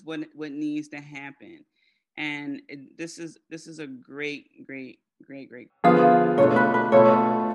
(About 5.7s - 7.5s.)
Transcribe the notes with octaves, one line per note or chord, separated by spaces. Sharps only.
D3 F3 B3 F4 G#4 F5
B2 A3 D4 F4 C#5
B4
B4
B2 A3 F4 A4 C#5